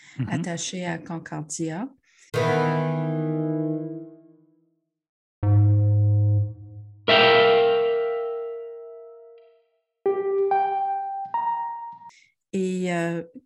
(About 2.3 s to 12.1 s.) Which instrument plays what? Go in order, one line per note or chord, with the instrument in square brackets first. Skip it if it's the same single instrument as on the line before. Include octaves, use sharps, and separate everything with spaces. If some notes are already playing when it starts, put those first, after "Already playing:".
[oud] D#3 E3 B3
[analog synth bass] G#2
[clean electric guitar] A#4 E5 F5 G5
[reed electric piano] G4
G5
A#5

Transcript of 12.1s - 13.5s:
Et euh,